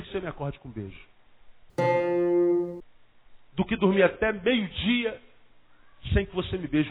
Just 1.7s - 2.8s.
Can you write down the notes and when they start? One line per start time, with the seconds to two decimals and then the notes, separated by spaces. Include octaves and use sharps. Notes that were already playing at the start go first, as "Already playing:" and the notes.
1.78 F3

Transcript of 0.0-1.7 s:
que você me acorde com um beijo.